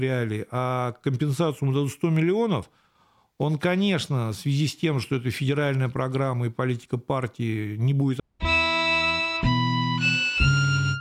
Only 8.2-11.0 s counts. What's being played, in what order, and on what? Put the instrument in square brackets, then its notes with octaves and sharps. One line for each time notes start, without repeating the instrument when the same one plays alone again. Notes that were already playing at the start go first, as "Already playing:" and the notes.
[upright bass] E2 [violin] E4 E6
[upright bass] B2 E3 [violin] B5
[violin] F#6 E7
[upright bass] G2 C#3 [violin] F6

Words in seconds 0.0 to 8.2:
реалий, а компенсацию ему дадут 100 миллионов– он, конечно, в связи с тем, что это федеральная программа и политика партии, не будет